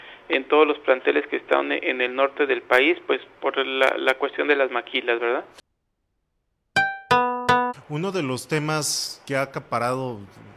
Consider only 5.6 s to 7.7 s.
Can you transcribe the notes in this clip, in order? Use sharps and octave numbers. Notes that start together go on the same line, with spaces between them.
G5
B3
B3